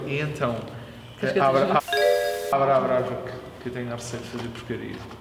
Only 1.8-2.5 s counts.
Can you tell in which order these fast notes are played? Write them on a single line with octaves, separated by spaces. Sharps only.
F5 G#4 D5 B4